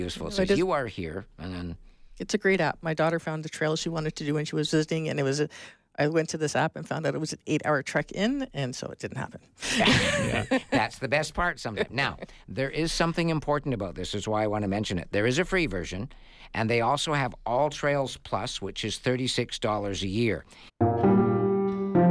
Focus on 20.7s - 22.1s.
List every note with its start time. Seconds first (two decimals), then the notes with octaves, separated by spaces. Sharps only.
20.81 A#2
21.03 G3
21.95 F3